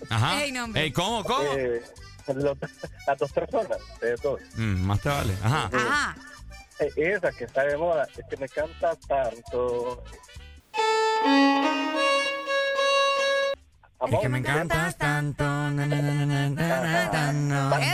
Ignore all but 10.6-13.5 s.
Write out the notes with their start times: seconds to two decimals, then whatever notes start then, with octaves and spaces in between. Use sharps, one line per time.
10.75 A4
11.23 C#4
11.63 D#4
11.95 C#5
12.47 C#5
12.76 C#5
13.18 C#5